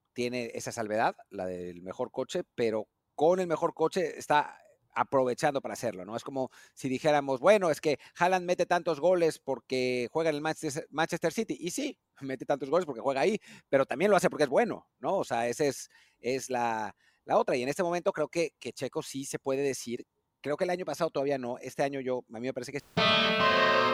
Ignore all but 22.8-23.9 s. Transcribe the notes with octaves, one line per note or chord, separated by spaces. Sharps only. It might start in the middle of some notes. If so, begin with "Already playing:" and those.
G3 A3 D#5
B2 C5 C#5 D#5 C6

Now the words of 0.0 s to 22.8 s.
tiene esa salvedad, la del mejor coche, pero con el mejor coche está aprovechando para hacerlo, ¿no? Es como si dijéramos, bueno, es que Haaland mete tantos goles porque juega en el Manchester, City. Y sí, mete tantos goles porque juega ahí, pero también lo hace porque es bueno, ¿no? O sea, esa es, es la, otra. Y en este momento creo que, que Checo sí se puede decir creo que el año pasado todavía no, este año yo, a mí me parece que